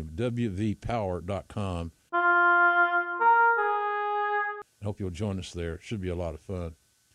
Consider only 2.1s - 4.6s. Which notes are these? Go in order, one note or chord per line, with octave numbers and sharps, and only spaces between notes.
F4
A#4
G#4